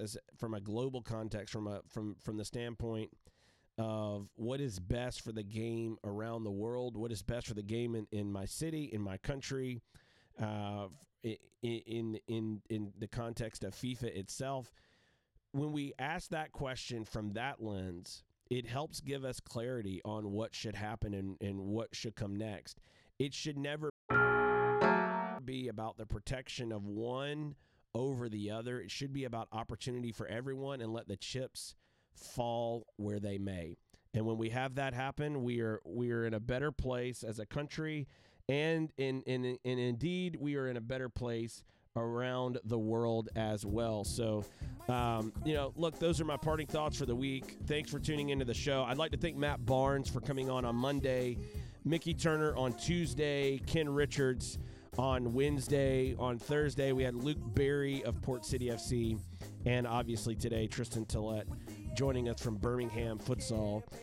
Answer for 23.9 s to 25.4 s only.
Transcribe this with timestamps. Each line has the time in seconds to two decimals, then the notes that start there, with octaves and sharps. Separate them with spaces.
24.10 B1 G#4 E6 F6
24.81 F#3 A3 A#3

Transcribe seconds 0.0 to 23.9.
as from a global context, from a from from the standpoint of what is best for the game around the world, what is best for the game in, in my city, in my country, uh, in in in the context of FIFA itself. When we ask that question from that lens, it helps give us clarity on what should happen and, and what should come next. It should never